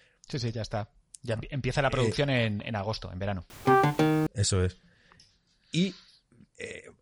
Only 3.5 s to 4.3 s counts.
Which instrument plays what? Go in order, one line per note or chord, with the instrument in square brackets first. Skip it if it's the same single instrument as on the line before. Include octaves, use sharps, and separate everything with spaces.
[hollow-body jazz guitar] C3 [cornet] G4
[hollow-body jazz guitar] D3
D#3